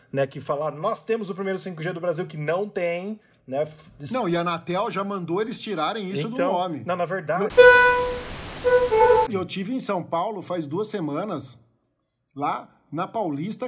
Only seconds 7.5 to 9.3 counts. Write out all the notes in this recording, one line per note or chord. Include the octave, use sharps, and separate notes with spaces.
B4
B4
A4
B4
A4